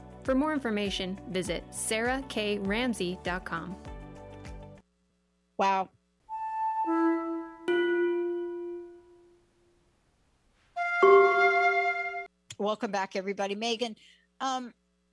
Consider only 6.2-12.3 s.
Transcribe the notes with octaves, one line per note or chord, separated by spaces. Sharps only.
A5
E4
F4
F5
G4 C#6